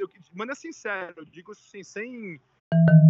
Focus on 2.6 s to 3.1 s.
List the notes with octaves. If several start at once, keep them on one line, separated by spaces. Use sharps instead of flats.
E3
D#3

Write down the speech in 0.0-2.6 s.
Eu, de maneira sincera, eu digo assim, sem.